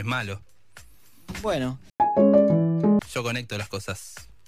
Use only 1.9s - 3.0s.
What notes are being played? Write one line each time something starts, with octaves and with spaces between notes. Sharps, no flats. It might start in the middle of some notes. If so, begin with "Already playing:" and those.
G#5
G#3 C#4 C#5
D5
E3
G#3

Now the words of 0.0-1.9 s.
es malo. Bueno,